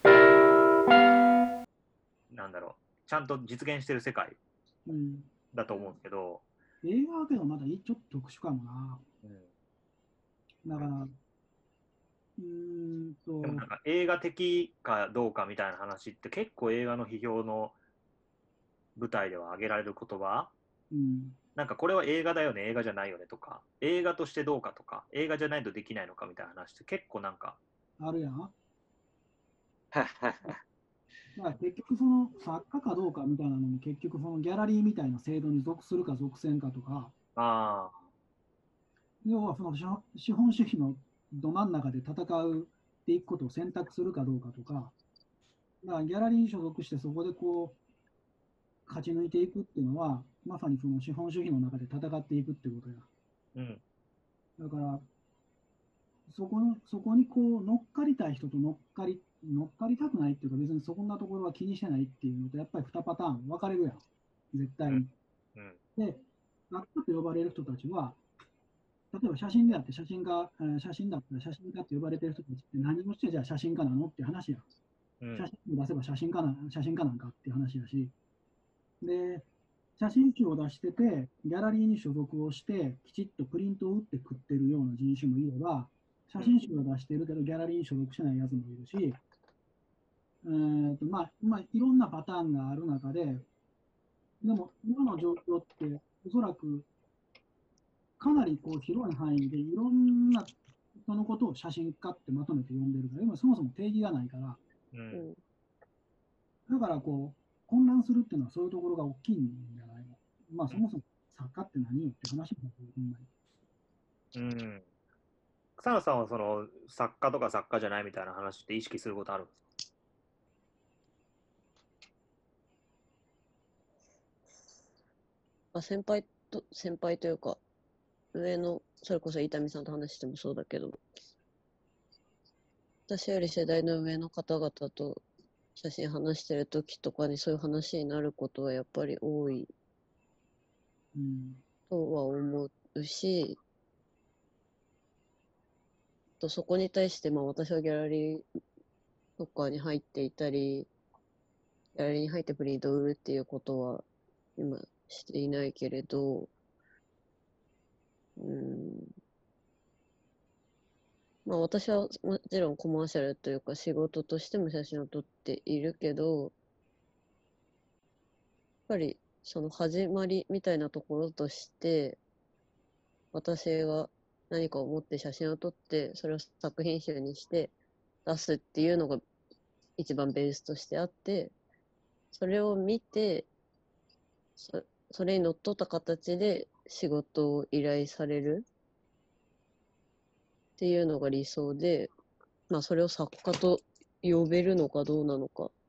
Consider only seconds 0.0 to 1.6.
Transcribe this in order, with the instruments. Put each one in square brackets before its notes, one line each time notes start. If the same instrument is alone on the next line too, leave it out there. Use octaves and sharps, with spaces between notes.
[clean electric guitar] E4 A#4 D5 [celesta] G4
[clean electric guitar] B3 F5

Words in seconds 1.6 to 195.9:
なんだろう、ちゃんと実現してる世界だと思うんですけど。うん、映画はけどまだちょっと特殊かもな。うん、だから、うんと。でもなんか映画的かどうかみたいな話って結構映画の批評の舞台では挙げられる言葉、うん、なんかこれは映画だよね、映画じゃないよねとか、映画としてどうかとか、映画じゃないとできないのかみたいな話って結構なんか。あるやん。まあ結局その作家かどうかみたいなのも結局そのギャラリーみたいな制度に属するか属せんかとか、あ要はその資本主義のど真ん中で戦うっていくことを選択するかどうかとか、だからギャラリーに所属してそこでこう勝ち抜いていくっていうのは、まさにその資本主義の中で戦っていくってことや。うん、だから、そこのそこにこう乗っかりたい人と乗っかり乗っかりたくないっていうか、別にそこんなところは気にしてないっていうのと、やっぱり2パターン分かれるやん、絶対に。うんうん、で、学科と呼ばれる人たちは、例えば写真であって写真家、写真だったら写真家って呼ばれてる人たちって何をしてじゃあ写真家なのって話や。うん、写真を出せば写真家な写真家なんかっていう話やし。で、写真集を出してて、ギャラリーに所属をして、きちっとプリントを打って食ってるような人種もいれば、写真集を出してるけど、ギャラリーに所属しないやつもいるし、えーとまあまあ、いろんなパターンがある中で、でも今の状況って、おそらくかなりこう広い範囲でいろんな人のことを写真家ってまとめて呼んでるから、今そもそも定義がないから、うん、だからこう混乱するっていうのはそういうところが大きいんじゃないの？まあそもそも作家って何よって話になってる、ほんまに。うん。草野さんはその作家とか作家じゃないみたいな話って意識することあるんですか？あ先輩と、先輩というか、上の、それこそ伊丹さんと話してもそうだけど、私より世代の上の方々と写真話してる時とかにそういう話になることはやっぱり多い、うん、とは思うし、とそこに対して、まあ私はギャラリーとかに入っていたり、ギャラリーに入ってプリントを売るっていうことは今していないけれど、うん。まあ私はもちろんコマーシャルというか仕事としても写真を撮っているけど、やっぱりその始まりみたいなところとして、私が何かを持って写真を撮って、それを作品集にして出すっていうのが一番ベースとしてあって、それを見て、そそれにのっとった形で仕事を依頼される。っていうのが理想で、まあそれを作家と呼べるのかどうなのか、